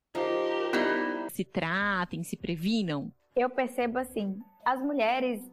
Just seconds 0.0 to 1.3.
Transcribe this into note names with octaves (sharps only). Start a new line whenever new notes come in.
F3 D#4 G4 A#4
G3 B3 D#4 E4 D#5 E5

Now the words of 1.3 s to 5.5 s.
se tratem, se previnam? Eu percebo assim, as mulheres,